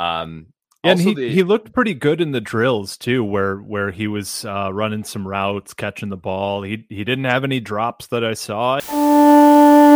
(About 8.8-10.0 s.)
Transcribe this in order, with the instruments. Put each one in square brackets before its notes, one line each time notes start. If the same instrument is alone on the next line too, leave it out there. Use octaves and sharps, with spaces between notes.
[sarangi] D4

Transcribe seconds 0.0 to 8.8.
Um, and he, the... he looked pretty good in the drills too, where where he was uh, running some routes, catching the ball. He he didn't have any drops that I saw.